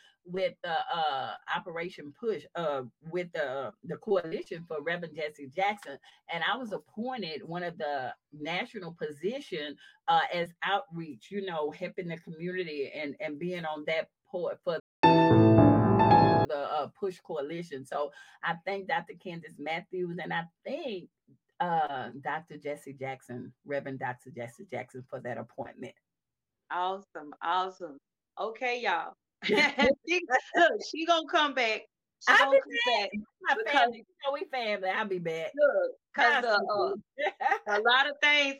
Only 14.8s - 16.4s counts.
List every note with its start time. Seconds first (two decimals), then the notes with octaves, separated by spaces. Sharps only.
15.03 E3 A5
15.31 A2
15.57 A#1
15.84 G3
15.99 A5
16.11 E3 G#5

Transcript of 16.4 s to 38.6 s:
the uh, Push Coalition. So I thank Dr. Candace Matthews and I thank uh, Dr. Jesse Jackson, Reverend Dr. Jesse Jackson, for that appointment. Awesome, awesome. Okay, y'all. she, look, she gonna come back. She I'll be back. My because, family, you know, we family. I'll be back. Look, because uh, uh, a lot of things.